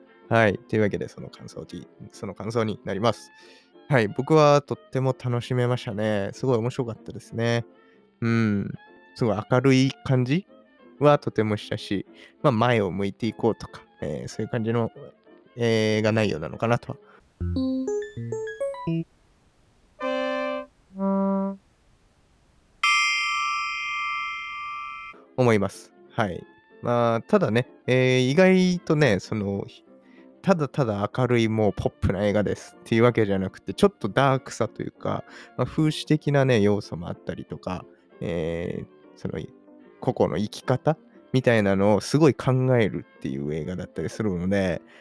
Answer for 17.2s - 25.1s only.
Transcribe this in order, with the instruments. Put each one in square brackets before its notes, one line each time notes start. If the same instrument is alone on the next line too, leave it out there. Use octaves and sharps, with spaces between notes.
[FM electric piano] F2
C4
G#4
A6
A#2
A4
G#6
C#5
B5
E3
[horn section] C4 C5 D5
[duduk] G3
[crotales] D6 E6 C7 D7 D#7 G7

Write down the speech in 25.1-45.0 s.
思います。はい。まあ、ただね、えー意外とね、その、ただただ明るいもうポップな映画ですっていうわけじゃなくて、ちょっとダークさというか、まあ、風刺的なね、要素もあったりとか、えーその個々の生き方みたいなのをすごい考えるっていう映画だったりするので、